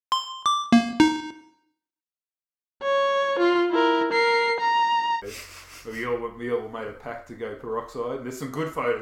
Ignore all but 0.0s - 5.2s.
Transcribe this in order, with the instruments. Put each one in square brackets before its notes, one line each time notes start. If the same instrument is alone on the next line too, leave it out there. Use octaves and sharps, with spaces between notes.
[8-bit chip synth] C6
D6
A#3
D#4
[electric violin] C#5
F4 C6
E4 A#4
A#4 C7
A#5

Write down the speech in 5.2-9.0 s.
we all we all made a pact to go peroxide. And there's some good photos